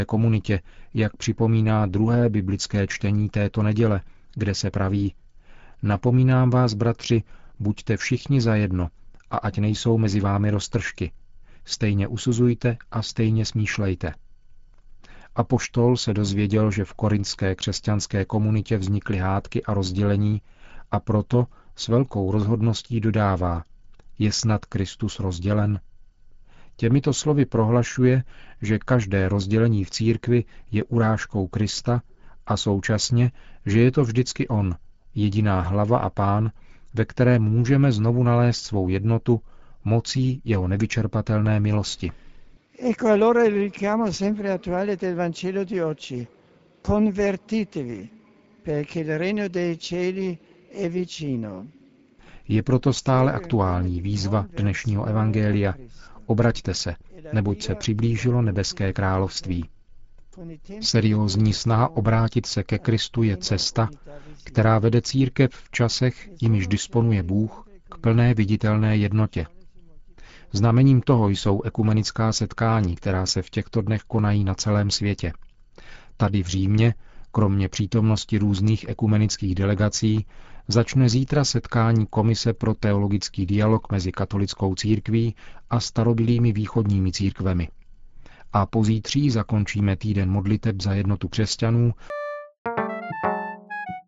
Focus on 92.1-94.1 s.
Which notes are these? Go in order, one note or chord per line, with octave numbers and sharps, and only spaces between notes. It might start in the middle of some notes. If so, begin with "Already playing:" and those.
Already playing: D5
A#3
G3 A3 D5
E5
F5
A5
F#3 G#3
G#5
F#5